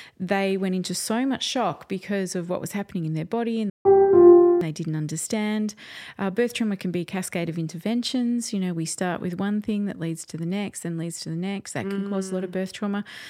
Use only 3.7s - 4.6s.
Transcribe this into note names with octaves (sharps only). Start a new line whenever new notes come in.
G4
F4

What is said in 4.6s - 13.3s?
they didn't understand. Uh, birth trauma can be a cascade of interventions. You know, we start with one thing that leads to the next, then leads to the next. That can mm. cause a lot of mm. birth trauma.